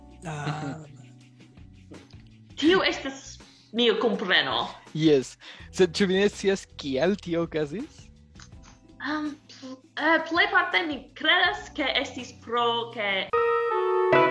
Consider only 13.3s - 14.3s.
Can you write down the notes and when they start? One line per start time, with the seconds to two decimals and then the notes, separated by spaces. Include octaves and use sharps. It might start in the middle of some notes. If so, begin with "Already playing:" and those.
13.33 A#4 D#6 E6
13.71 F#4 A4
14.12 E4 B4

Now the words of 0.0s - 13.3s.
Ah. Tio estas mia compreno. Yes. Sed ĉu vi ne scias kial tio okazis? Um, eh, pl uh, plej parte mi credas ke estis pro ke